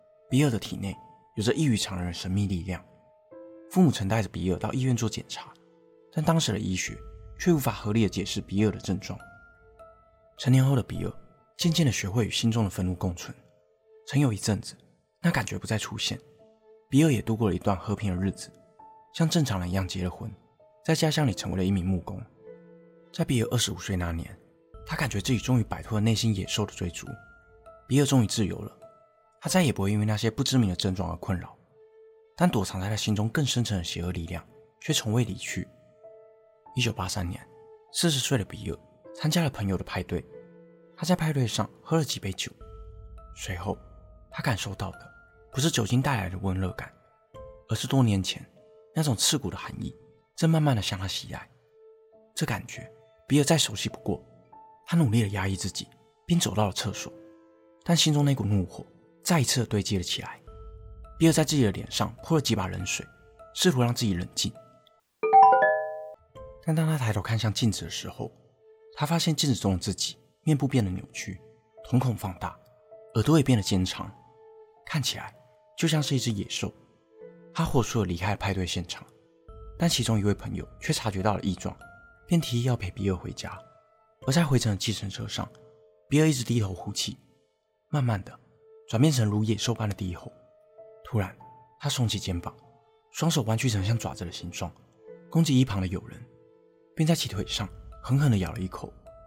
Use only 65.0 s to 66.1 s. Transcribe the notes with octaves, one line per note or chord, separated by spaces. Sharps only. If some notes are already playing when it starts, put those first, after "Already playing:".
A4
G5
B5
C5
D#5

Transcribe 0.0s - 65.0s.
比尔的体内有着异于常人的神秘力量。父母曾带着比尔到医院做检查，但当时的医学却无法合理的解释比尔的症状。成年后的比尔渐渐的学会与心中的愤怒共存。曾有一阵子，那感觉不再出现，比尔也度过了一段和平的日子，像正常人一样结了婚。在家乡里成为了一名木工。在比尔二十五岁那年，他感觉自己终于摆脱了内心野兽的追逐。比尔终于自由了，他再也不会因为那些不知名的症状而困扰。但躲藏在他心中更深层的邪恶力量却从未离去。一九八三年，四十岁的比尔参加了朋友的派对，他在派对上喝了几杯酒，随后他感受到的不是酒精带来的温热感，而是多年前那种刺骨的寒意。正慢慢的向他袭来，这感觉比尔再熟悉不过。他努力的压抑自己，并走到了厕所，但心中那股怒火再一次堆积了起来。比尔在自己的脸上泼了几把冷水，试图让自己冷静。